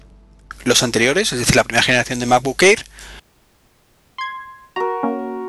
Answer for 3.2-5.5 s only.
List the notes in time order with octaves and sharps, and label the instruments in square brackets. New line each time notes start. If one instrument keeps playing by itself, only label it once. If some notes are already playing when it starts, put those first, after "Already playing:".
[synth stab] C6 G#6
[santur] F#4 A#4 [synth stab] A#5
[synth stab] A#3 C#4